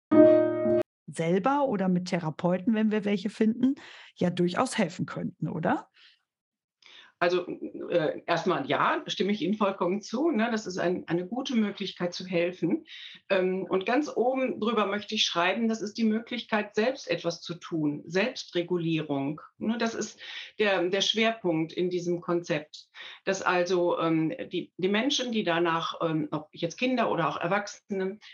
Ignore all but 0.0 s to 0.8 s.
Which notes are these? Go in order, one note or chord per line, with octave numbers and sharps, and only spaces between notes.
A#2 D#4
A#2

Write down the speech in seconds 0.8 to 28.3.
selber oder mit Therapeuten, wenn wir welche finden, ja durchaus helfen könnten, oder? Also äh, erstmal ja, stimme ich Ihnen vollkommen zu. Ne? Das ist ein, eine gute Möglichkeit zu helfen. Ähm, und ganz oben drüber möchte ich schreiben, das ist die Möglichkeit, selbst etwas zu tun, Selbstregulierung. Ne? Das ist der, der Schwerpunkt in diesem Konzept. Dass also ähm, die, die Menschen, die danach, ähm, ob jetzt Kinder oder auch Erwachsene,